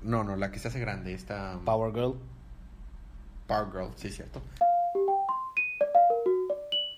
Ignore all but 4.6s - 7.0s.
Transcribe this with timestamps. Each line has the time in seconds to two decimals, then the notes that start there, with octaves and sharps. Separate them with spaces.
4.61 F5
4.95 G4
5.08 G5
5.29 C6
5.57 D#7
5.81 D5
5.95 F5
6.10 A#4
6.26 F#4
6.50 D5
6.72 F#7